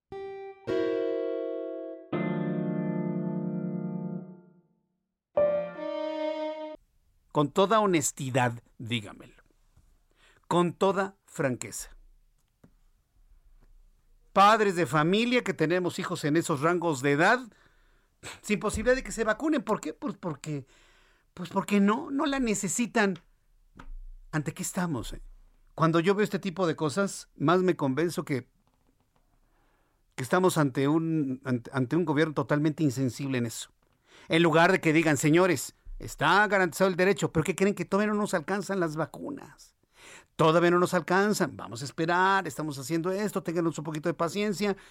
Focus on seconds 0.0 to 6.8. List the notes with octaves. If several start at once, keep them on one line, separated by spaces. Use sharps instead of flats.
G4
E4 F#4 A#4 C5
D#3 F3 F#3 A3 D4
F3 D5
D#4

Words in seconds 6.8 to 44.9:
Con toda honestidad, dígamelo. Con toda franqueza. Padres de familia que tenemos hijos en esos rangos de edad, sin posibilidad de que se vacunen. ¿Por qué? Pues porque, pues porque no, no la necesitan. ¿Ante qué estamos? Eh? Cuando yo veo este tipo de cosas, más me convenzo que, que estamos ante un, ante, un gobierno totalmente insensible en eso. En lugar de que digan, señores, está garantizado el derecho, pero ¿qué creen que todavía no nos alcanzan las vacunas? Todavía no nos alcanzan, vamos a esperar, estamos haciendo esto, ténganos un poquito de paciencia,